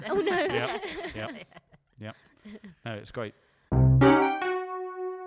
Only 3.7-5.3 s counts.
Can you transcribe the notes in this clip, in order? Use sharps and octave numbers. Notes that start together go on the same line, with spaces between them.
C2 C3
C#4 D#4 G4 F#5
G5
F#4